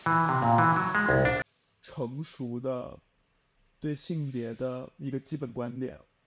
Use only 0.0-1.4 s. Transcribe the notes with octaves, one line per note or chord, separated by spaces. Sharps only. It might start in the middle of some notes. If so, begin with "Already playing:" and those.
E3
C3
A#2
E3
F#3
G#3
C2
D4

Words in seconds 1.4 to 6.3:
成熟的对性别的一个基本观点。